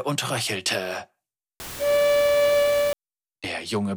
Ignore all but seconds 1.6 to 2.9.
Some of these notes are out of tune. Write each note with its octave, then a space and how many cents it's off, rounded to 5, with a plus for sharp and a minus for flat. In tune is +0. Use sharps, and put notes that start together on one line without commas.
D5 -25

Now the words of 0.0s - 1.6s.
und röchelte.